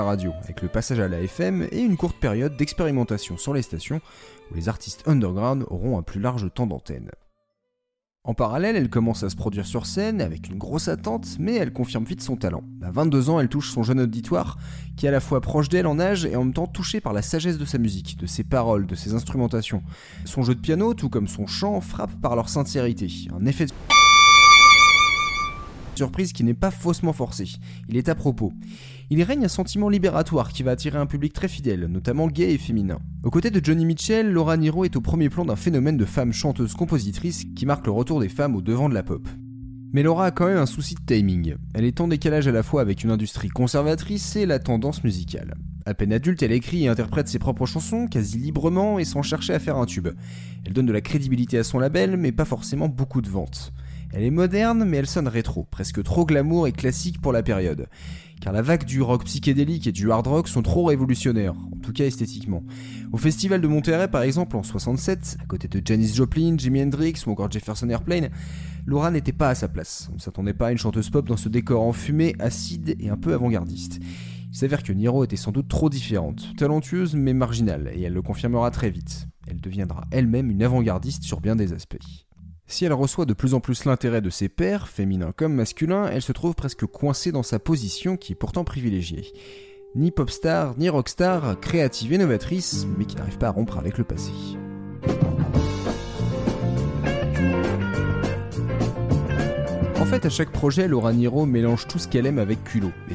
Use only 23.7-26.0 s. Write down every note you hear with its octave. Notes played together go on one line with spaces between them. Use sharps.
D6 C#7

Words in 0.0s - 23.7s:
radio, avec le passage à la FM et une courte période d'expérimentation sur les stations où les artistes underground auront un plus large temps d'antenne. En parallèle, elle commence à se produire sur scène avec une grosse attente, mais elle confirme vite son talent. À 22 ans, elle touche son jeune auditoire, qui est à la fois proche d'elle en âge et en même temps touché par la sagesse de sa musique, de ses paroles, de ses instrumentations. Son jeu de piano, tout comme son chant, frappe par leur sincérité, un effet de